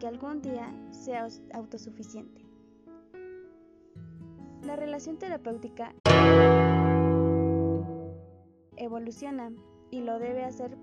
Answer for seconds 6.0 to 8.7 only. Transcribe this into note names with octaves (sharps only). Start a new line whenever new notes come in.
F#2 E3